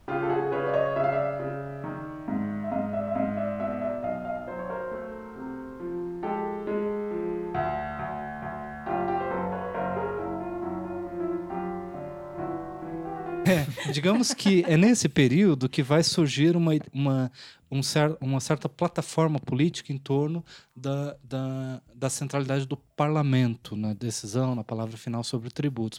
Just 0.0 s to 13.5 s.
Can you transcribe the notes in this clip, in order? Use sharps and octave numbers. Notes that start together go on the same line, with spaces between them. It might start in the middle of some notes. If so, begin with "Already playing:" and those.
C#3 F4 G4
A4
F#4 G#4
C#3 B4 C#5
D5
C#5 D#5
C#3 E5
F5
D5 E5
C#3
D#3
G#2
E5
G#2 D#5 F5
D5 E5
E5
G#2 D#5 F5
D5 E5
B2 D5 E5
D5 E5
B1 D#5 F5
D#5 F5
F#3 C5
C#5
A#4 C5
A3
C3
F3
G#3 G4 A4
G#3
F3
D2
D2
D2
F#1 F4 G4
F4 G4
C5
F#2 A4 B4
B4 C#5
F#1 A#4 C5
G#4 A#4
F#1 E4
F4
F#2 E4 F#4
F4
F3 F4
E4
F4
F#2 F4 G4
D3
F4
G1 E4 F#4
E3
G4
F#4
F4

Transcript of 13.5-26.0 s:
é, digamos que é nesse período que vai surgir uma, uma, um cer uma certa plataforma política em torno da, da, da, centralidade do parlamento na decisão, na palavra final sobre tributos.